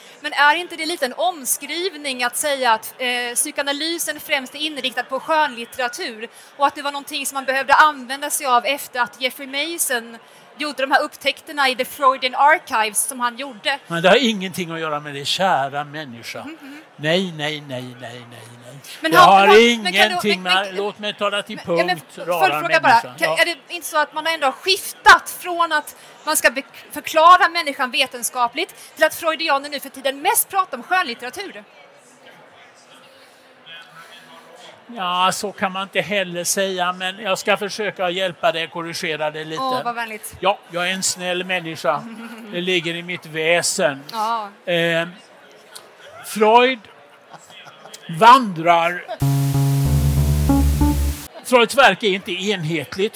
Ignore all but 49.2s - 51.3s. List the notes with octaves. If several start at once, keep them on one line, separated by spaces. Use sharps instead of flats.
C#3
C#3
D2
D2
C#2 C#4
C#2 D4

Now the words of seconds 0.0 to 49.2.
men är inte det lite en omskrivning att säga att eh, psykoanalysen främst är inriktad på skönlitteratur och att det var någonting som man behövde använda sig av efter att Jeffrey Mason gjorde de här upptäckterna i The Freudian Archives som han gjorde. Men det har ingenting att göra med det, kära människa. Mm -hmm. Nej, nej, nej, nej, nej, nej. Men det har men, ingenting men, med... låt mig tala till punkt, ja, rara människa. Bara, kan, ja. Är det inte så att man ändå har skiftat från att man ska förklara människan vetenskapligt till att freudianer nu för tiden mest pratar om skönlitteratur? Ja, så kan man inte heller säga, men jag ska försöka hjälpa dig, korrigera dig lite. Åh, vad vänligt. Ja, jag är en snäll människa. Det ligger i mitt väsen. Ja. Eh, Freud vandrar...